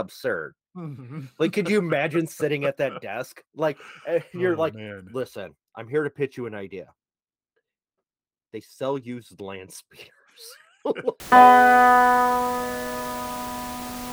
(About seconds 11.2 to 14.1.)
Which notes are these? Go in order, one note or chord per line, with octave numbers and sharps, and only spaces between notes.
B3 D#5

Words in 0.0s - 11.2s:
absurd. Like, could you imagine sitting at that desk? Like, eh, you're Oh, like, man. listen, I'm here to pitch you an idea. They sell used land spears,